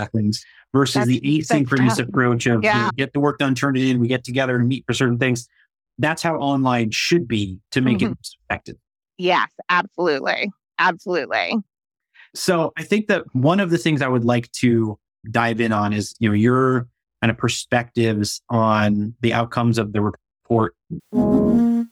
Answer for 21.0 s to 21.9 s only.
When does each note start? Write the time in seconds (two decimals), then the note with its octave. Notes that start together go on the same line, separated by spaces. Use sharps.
21.14 F#1 E2 C#3 E3 G#3 B3
21.31 C4
21.46 A#3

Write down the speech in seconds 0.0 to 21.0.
things, versus That's- the asynchronous approach of you know, get the work done, turn it in, we get together and meet for certain things. That's how online should be to make Mm-hmm. it effective. Yes, absolutely. Absolutely. So I think that one of the things I would like to dive in on is, you know, your kind of perspectives on the outcomes of the report